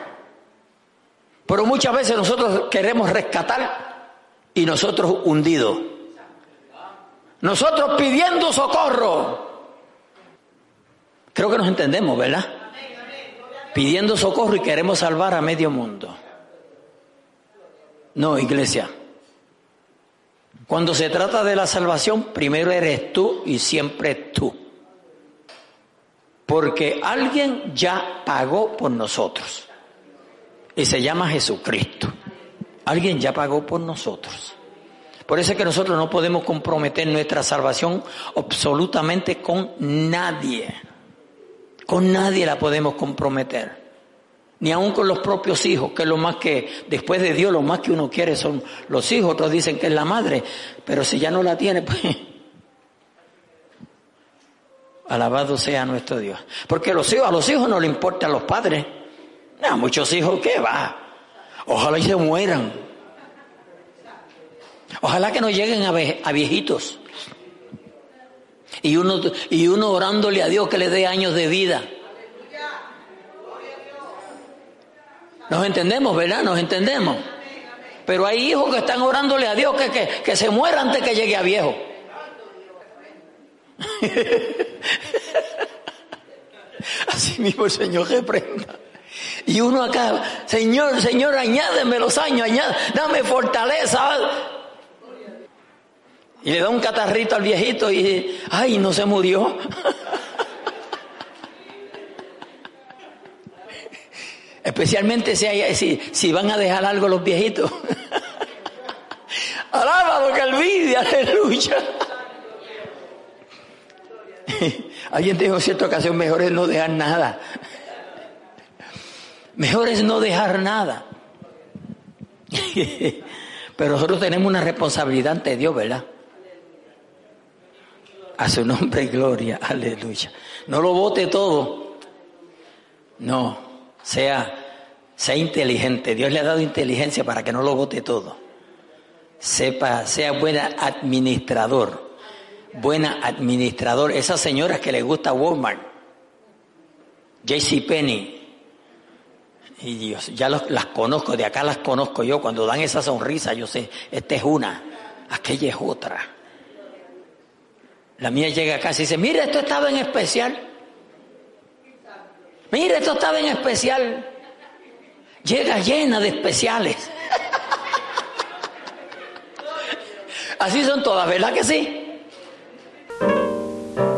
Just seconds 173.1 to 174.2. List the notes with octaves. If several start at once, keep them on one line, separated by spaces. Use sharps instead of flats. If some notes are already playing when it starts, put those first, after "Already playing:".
Already playing: A#4
G#2 G3 A#3 C5
C#5
C5
C3 G3 A#3 C#4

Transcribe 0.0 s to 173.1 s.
Pero muchas veces nosotros queremos rescatar y nosotros hundidos. Nosotros pidiendo socorro. Creo que nos entendemos, ¿verdad? Pidiendo socorro y queremos salvar a medio mundo. No, iglesia. Cuando se trata de la salvación, primero eres tú y siempre tú. Porque alguien ya pagó por nosotros. Y se llama Jesucristo. Alguien ya pagó por nosotros. Por eso es que nosotros no podemos comprometer nuestra salvación absolutamente con nadie. Con nadie la podemos comprometer ni aun con los propios hijos, que es lo más que, después de Dios, lo más que uno quiere son los hijos, otros dicen que es la madre, pero si ya no la tiene, pues, alabado sea nuestro Dios. Porque los hijos, a los hijos no le importan los padres. No, muchos hijos, ¿qué va? Ojalá y se mueran. Ojalá que no lleguen a, a viejitos. Y uno, y uno orándole a Dios que le dé años de vida. Nos entendemos, ¿verdad? Nos entendemos. Pero hay hijos que están orándole a Dios que, que, se muera antes que llegue a viejo. Así mismo el Señor reprenda. Y uno acá, Señor, Señor, añádeme los años, añade, dame fortaleza. Y le da un catarrito al viejito y, ay, no se murió. Especialmente si, van a dejar algo los viejitos. Alaba lo que envidia, aleluya. Alguien dijo en cierta ocasión, mejor es no dejar nada. Mejor es no dejar nada. Pero nosotros tenemos una responsabilidad ante Dios, ¿verdad? A su nombre gloria, aleluya. No lo vote todo. No, sea, sea inteligente. Dios le ha dado inteligencia para que no lo vote todo. Sepa, sea buena administrador. Buena administrador. Esas señoras que le gusta Walmart, JC Penny, y Dios, ya las conozco, de acá las conozco yo. Cuando dan esa sonrisa, yo sé, esta es una, aquella es otra. La mía llega acá y dice, mira, esto estaba en especial. Mire, esto estaba en especial. Llega llena de especiales. Así son todas, ¿verdad que sí?